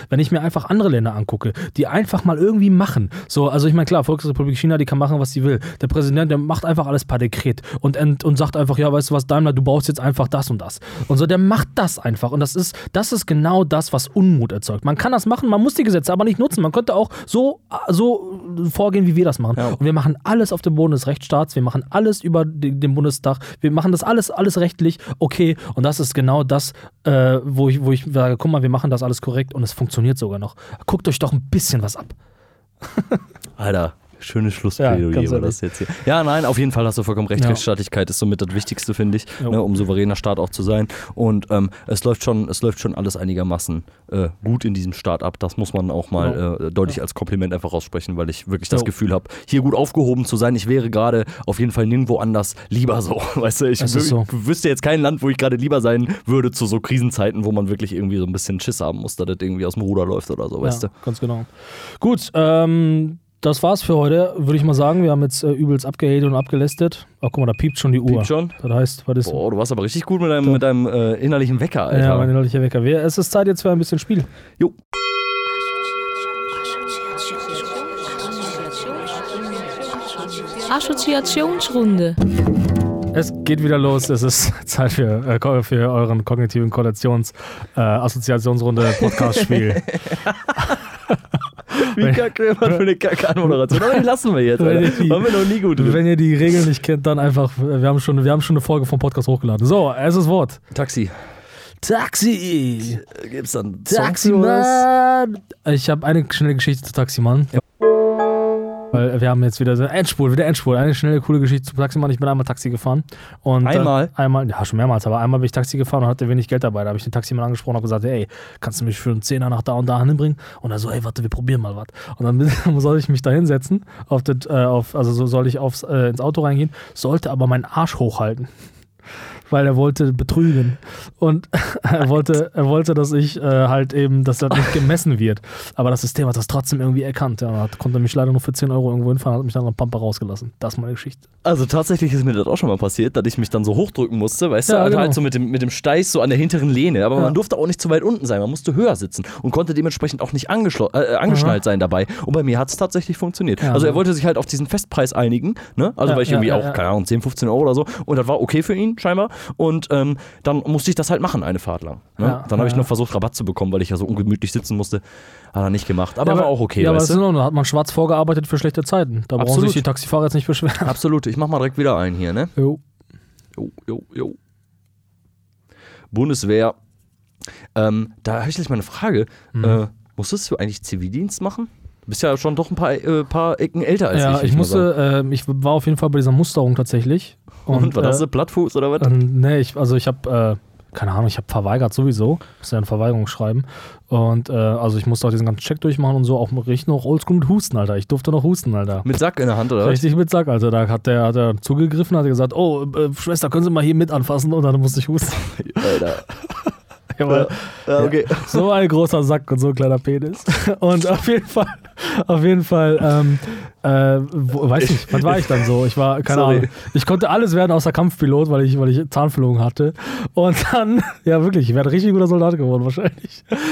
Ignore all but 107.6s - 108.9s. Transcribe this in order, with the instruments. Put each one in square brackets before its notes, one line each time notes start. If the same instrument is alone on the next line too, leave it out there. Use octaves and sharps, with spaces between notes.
[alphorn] A3 [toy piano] F#4 A4 D5
[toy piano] D5 G#5 D#6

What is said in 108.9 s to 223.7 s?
weil wir haben jetzt wieder so Endspurt, wieder Endspurt. Eine schnelle, coole Geschichte zu Taximann. Ich bin einmal Taxi gefahren. Und Einmal? Dann, einmal, ja, schon mehrmals, aber einmal bin ich Taxi gefahren und hatte wenig Geld dabei. Da habe ich den Taximann angesprochen und habe gesagt, ey, kannst du mich für einen Zehner nach da und da hinbringen? Und er so, ey, warte, wir probieren mal was. Und dann soll ich mich da hinsetzen, auf das, äh, auf, also so soll ich aufs, äh, ins Auto reingehen, sollte aber meinen Arsch hochhalten weil er wollte betrügen. Und er wollte, er wollte, dass ich äh, halt eben, dass das nicht gemessen wird. Aber das System hat das trotzdem irgendwie erkannt. Ja, hat, konnte mich leider nur für 10 Euro irgendwo hinfahren, hat mich dann am Pampa rausgelassen. Das ist meine Geschichte. Also tatsächlich ist mir das auch schon mal passiert, dass ich mich dann so hochdrücken musste, weißt Ja, du, halt, genau. halt so mit dem, mit dem Steiß so an der hinteren Lehne. Aber Ja. man durfte auch nicht zu weit unten sein, man musste höher sitzen und konnte dementsprechend auch nicht angeschlo- äh, angeschnallt sein dabei. Und bei mir hat es tatsächlich funktioniert. Ja, also er wollte sich halt auf diesen Festpreis einigen, ne? Also weil ich irgendwie auch, ja. keine Ahnung, 10, 15 Euro oder so. Und das war okay für ihn scheinbar. Und ähm, dann musste ich das halt machen, eine Fahrt lang. Ne? Ja, dann habe ich noch versucht, Rabatt zu bekommen, weil ich ja so ungemütlich sitzen musste. Hat er nicht gemacht. Aber ja, war auch okay, Ja, aber das ist Ordnung. Da hat man schwarz vorgearbeitet für schlechte Zeiten. Da brauchen sich die Taxifahrer jetzt nicht beschweren. Absolut. Ich mach mal direkt wieder ein hier, ne? Jo. Jo, jo, jo. Bundeswehr. Ähm, da habe ich gleich mal eine Frage. Mhm. Äh, musstest du eigentlich Zivildienst machen? Du bist ja schon doch ein paar, äh, paar Ecken älter als Ja, ich. ich, mal sagen. musste, ähm, ich war auf jeden Fall bei dieser Musterung tatsächlich. Und, war das äh, so Plattfuß oder was? Ähm, nee, ich, also ich habe, äh, keine Ahnung, ich habe verweigert sowieso. Muss ja eine Verweigerung schreiben. Und äh, also ich musste auch diesen ganzen Check durchmachen und so, auch richtig noch oldschool mit Husten, Alter. Ich durfte noch husten, Alter. Mit Sack in der Hand oder? Richtig mit Sack, Alter. Da hat der, hat er zugegriffen, hat er gesagt, oh, äh, Schwester, können Sie mal hier mit anfassen? Und dann musste ich husten. Alter. Jawohl. Ja, okay. So ein großer Sack und so ein kleiner Penis. Und auf jeden Fall, auf jeden Fall, ähm, Äh, wo, weiß nicht, was war ich dann so? Ich war, keine Sorry. Ahnung. Ich konnte alles werden außer Kampfpilot, weil ich, weil ich Zahnfüllung hatte. Und dann, ja wirklich, ich wäre ein richtig guter Soldat geworden wahrscheinlich.